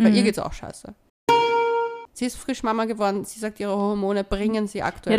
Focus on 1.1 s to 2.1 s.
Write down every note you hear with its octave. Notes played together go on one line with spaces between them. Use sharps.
A#4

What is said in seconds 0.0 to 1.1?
Mhm. Weil ihr geht es auch scheiße.